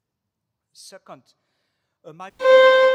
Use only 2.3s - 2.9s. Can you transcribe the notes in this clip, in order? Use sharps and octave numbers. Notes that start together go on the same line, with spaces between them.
C5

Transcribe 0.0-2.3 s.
Second, uh, my